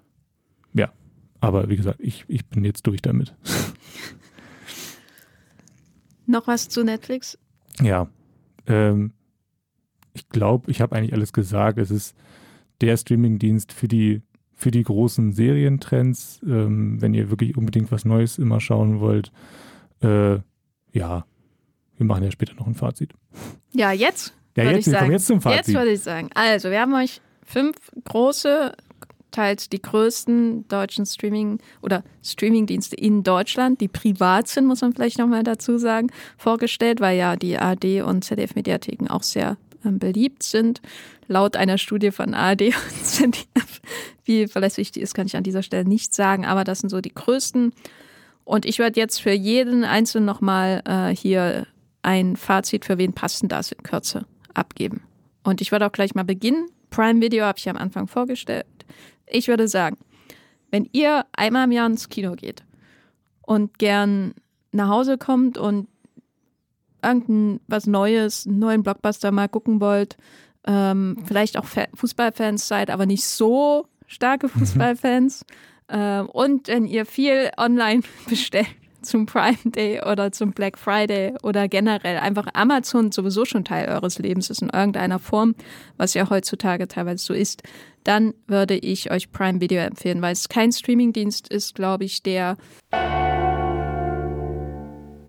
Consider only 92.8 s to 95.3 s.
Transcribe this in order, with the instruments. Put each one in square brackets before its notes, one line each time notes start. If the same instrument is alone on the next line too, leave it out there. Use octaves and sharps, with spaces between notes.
[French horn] D2 [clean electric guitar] A3 C4 F#4 [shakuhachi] F4 [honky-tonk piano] F#5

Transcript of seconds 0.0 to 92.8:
Ja, aber wie gesagt, ich, ich bin jetzt durch damit. Noch was zu Netflix? Ja, ähm, ich glaube, ich habe eigentlich alles gesagt. Es ist der Streamingdienst für die für die großen Serientrends. Ähm, wenn ihr wirklich unbedingt was Neues immer schauen wollt, äh, ja, wir machen ja später noch ein Fazit. Ja, jetzt. Ja, jetzt, ich wir kommen sagen. jetzt zum Fazit. Jetzt würde ich sagen. Also, wir haben euch fünf große, teils die größten deutschen Streaming- oder Streamingdienste in Deutschland, die privat sind, muss man vielleicht nochmal dazu sagen, vorgestellt, weil ja die ARD und ZDF-Mediatheken auch sehr ähm, beliebt sind. Laut einer Studie von ARD und ZDF, wie verlässlich die ist, kann ich an dieser Stelle nicht sagen, aber das sind so die größten. Und ich werde jetzt für jeden Einzelnen nochmal äh, hier ein Fazit, für wen passt denn das in Kürze abgeben. Und ich würde auch gleich mal beginnen. Prime Video habe ich am Anfang vorgestellt. Ich würde sagen, wenn ihr einmal im Jahr ins Kino geht und gern nach Hause kommt und irgendein was Neues, einen neuen Blockbuster mal gucken wollt, ähm, vielleicht auch Fa- Fußballfans seid, aber nicht so starke Fußballfans. ähm, und wenn ihr viel online bestellt zum Prime Day oder zum Black Friday oder generell einfach Amazon sowieso schon Teil eures Lebens ist in irgendeiner Form, was ja heutzutage teilweise so ist, dann würde ich euch Prime Video empfehlen, weil es kein Streamingdienst ist, glaube ich, der